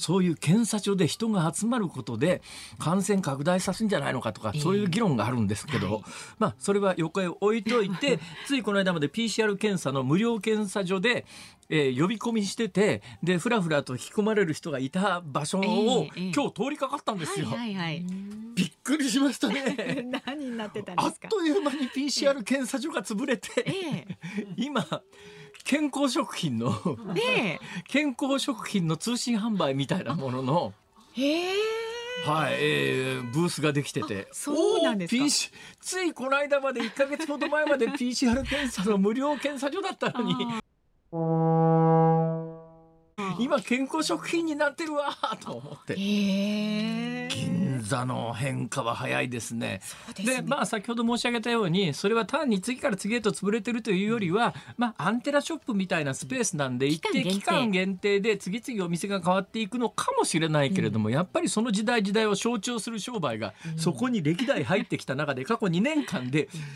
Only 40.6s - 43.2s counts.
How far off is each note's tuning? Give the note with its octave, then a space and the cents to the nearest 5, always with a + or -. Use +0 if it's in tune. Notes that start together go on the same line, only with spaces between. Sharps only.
E3 -25